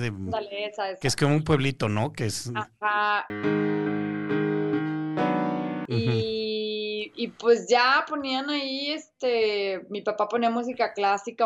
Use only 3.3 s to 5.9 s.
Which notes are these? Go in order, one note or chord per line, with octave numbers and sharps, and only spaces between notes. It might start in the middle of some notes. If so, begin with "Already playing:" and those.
Already playing: G#2
D#3 G#3
G#2
D#3 G#3
D#3
F#3 B3 D4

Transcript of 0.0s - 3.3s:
de... Dale, esa, esa. Que es como un pueblito, ¿no? Que es... Ajá,